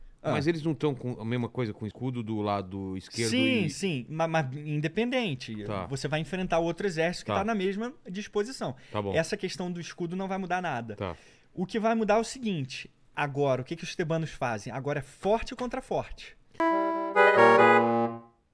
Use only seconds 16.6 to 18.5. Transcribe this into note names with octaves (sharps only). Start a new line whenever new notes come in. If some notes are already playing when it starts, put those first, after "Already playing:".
Already playing: E4
G3
G3
G3 G#4 B4
D#5
A#2 A#4 C#5
A#2 G#4 B4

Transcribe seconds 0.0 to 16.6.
Ah. mas eles não estão com a mesma coisa com o escudo do lado esquerdo sim, e... sim, mas, mas independente. Tá. Você vai enfrentar outro exército que Tá. está na mesma disposição. Tá bom. Essa questão do escudo não vai mudar nada. Tá. O que vai mudar é o seguinte: agora, o que, que os tebanos fazem? Agora é forte contra forte.